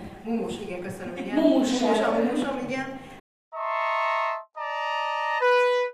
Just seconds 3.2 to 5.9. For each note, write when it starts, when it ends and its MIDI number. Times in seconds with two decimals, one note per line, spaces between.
3.54 4.38 75
3.54 4.38 76
3.54 4.38 81
3.54 4.38 82
3.54 4.38 84
3.54 4.38 85
4.57 5.41 74
4.57 5.41 75
4.57 5.41 81
4.57 5.41 82
5.41 5.86 71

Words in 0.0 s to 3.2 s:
mumus, igen, köszönöm, igen. Mumus, mumusom, mumusom, igen,